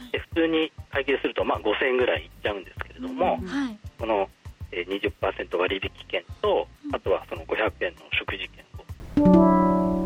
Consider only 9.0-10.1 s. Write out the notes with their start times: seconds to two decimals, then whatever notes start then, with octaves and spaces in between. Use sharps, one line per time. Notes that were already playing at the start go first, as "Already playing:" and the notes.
9.17 D4
9.25 F#3
9.34 E4